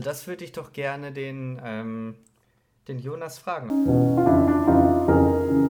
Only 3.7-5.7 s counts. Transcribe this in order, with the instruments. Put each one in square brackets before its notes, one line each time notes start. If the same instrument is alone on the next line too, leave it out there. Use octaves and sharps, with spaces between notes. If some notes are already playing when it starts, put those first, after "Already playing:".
Already playing: [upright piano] C#4 D#4
E2 B2
F4
F2 C#3 E3 D4 E4
D4 E4
F2 C#3 E3 D#4 F4
F2 C#3 E3 G#4 A#4
C#3 E3